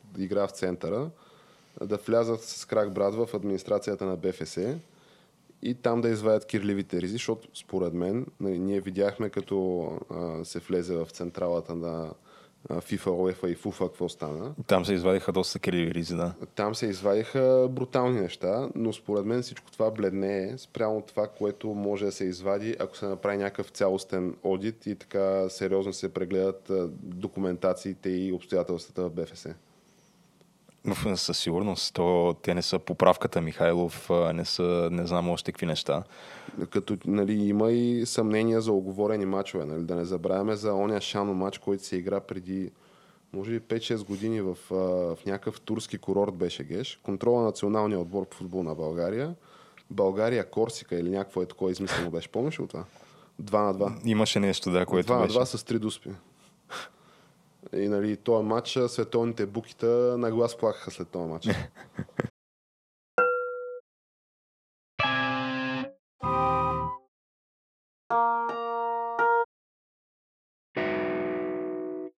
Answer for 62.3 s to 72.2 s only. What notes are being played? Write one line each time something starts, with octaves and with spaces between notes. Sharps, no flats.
B4
C4 D5 E5 G#5
D#2 A#2 E3 C4 G4 B5 D#6
A#3
A#5
A#4
D#4 F#4 B4 E5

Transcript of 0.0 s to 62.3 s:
игра в центъра, да влязат с крак брат в администрацията на БФС и там да извадят кирливите ризи, защото според мен, нали, ние видяхме като се влезе в централата на FIFA, UEFA и FUFA, какво стана. Там се извадиха доста кривиризи, да. Там се извадиха брутални неща, но според мен всичко това бледне е спрямо това, което може да се извади, ако се направи някакъв цялостен одит и така сериозно се прегледат документациите и обстоятелствата в БФС. Със сигурност. То, те не са поправката Михайлов, не са не знам още какви неща. Като нали, има и съмнения за оговорени мачове. Нали? Да не забравяме за оня Шано матч, който се игра преди може би 5-6 години в, в някакъв турски курорт беше Геш. Контрола на националния отбор по футбол на България. България, Корсика или някакво е такова измислено беше. Помниш ли това? 2 на 2. Имаше нещо, да, което 2 на беше. 2 с три дуспи. И нали, този матч, световните букита на глас плакаха след този матч.